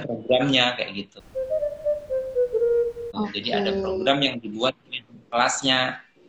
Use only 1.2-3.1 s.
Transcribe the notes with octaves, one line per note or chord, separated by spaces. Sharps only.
C5
D#5
D5
D5
C5
B4
A4
A#4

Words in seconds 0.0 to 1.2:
programnya kayak gitu.